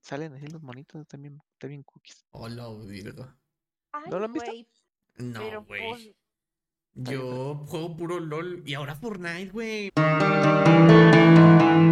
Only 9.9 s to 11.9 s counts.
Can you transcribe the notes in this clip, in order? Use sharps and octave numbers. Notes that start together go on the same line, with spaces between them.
D#3
G3
D#3
E3
A3
E3
G#2
E3